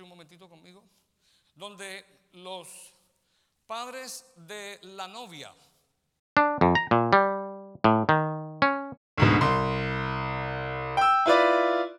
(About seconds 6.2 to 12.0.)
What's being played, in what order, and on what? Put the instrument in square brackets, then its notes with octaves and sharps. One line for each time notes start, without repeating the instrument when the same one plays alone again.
[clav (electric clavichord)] D4
F2
A#5
A#2
G3
A2
D#3
C#4
[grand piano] D2 G#2 B2
C2 C6
G5 E6
E4 F4 B4 D5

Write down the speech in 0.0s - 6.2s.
un momentito conmigo, donde los padres de la novia